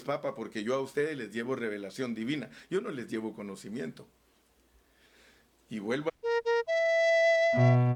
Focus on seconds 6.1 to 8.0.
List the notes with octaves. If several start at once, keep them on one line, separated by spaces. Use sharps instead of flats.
A#4
A#4
E5
B2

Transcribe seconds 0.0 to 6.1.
es Papa, porque yo a ustedes les llevo revelación divina, yo no les llevo conocimiento. Y vuelvo